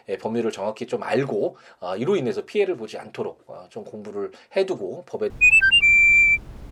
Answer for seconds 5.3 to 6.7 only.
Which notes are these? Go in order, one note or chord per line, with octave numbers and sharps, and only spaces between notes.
D#7
E7
G6
F7
D7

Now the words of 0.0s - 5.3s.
법률을 정확히 좀 알고 어, 이로 인해서 피해를 보지 않도록 어, 좀 공부를 해두고 법에